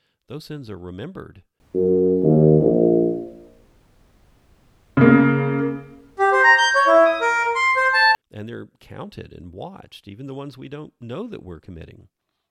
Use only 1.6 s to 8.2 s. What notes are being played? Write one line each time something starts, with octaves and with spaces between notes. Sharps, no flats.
F#2
D#2
A#1
C#3 A#3
G4
C5
A#5
G6
C#5
E4
D#6
A#4
C6
C5
A5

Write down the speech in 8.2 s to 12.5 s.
and they're counted and watched, even the ones we don't know that we're committing.